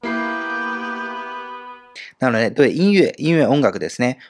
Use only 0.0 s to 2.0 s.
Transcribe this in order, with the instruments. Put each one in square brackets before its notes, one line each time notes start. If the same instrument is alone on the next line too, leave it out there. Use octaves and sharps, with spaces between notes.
[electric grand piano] A#3 E4 C7 [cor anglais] B3 [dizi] G4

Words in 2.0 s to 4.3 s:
なので、对音乐、音乐音楽ですね。